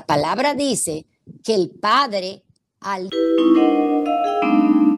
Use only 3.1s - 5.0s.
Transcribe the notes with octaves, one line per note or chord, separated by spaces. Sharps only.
E4 G4 B4
G#3 C4 D#4 E4 C#6
D4 A#4 C5 D#5 F#5
D#5 F5 E6
G#4 F5 G5 E6
G3 A3 B3 C4 D4 D#4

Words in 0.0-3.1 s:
palabra dice que el padre al